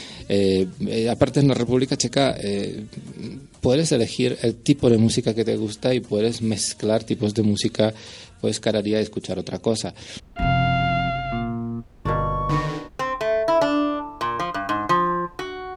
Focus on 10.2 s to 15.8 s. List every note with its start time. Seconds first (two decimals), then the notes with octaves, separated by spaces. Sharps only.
10.39 F#1 F2 C3 F5
11.32 A#2
12.05 G1 B2 A#3 D4 C#6
12.49 D3 D#3 B3 F#4
12.99 C4
13.21 A3
13.48 E4
13.61 D4
14.21 A#2
14.40 F3
14.54 G2
14.69 G#2
14.89 F3
15.39 F#4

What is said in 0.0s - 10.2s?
Eh, eh, aparte, en la República Checa eh, puedes elegir el tipo de música que te gusta y puedes mezclar tipos de música puedes cada día escuchar otra cosa.